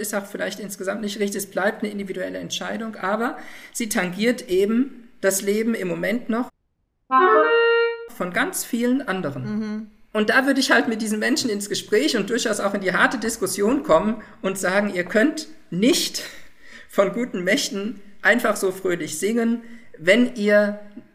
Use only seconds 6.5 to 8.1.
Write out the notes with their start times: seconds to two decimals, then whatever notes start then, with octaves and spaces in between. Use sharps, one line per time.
7.11 C4
7.19 F#4
7.27 A4
7.35 D#4
7.42 A#4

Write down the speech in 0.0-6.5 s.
ist auch vielleicht insgesamt nicht richtig. Es bleibt eine individuelle Entscheidung, aber sie tangiert eben das Leben im Moment noch